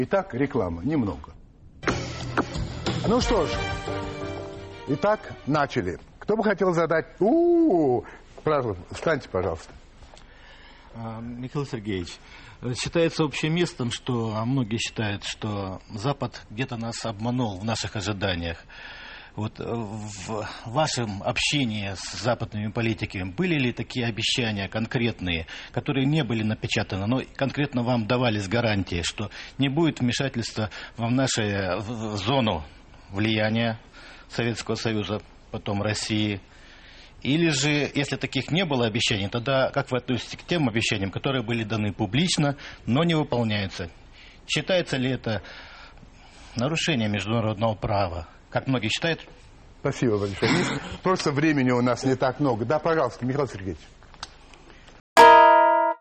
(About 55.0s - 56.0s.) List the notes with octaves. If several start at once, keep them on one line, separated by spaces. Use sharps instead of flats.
E4 A#4 D#5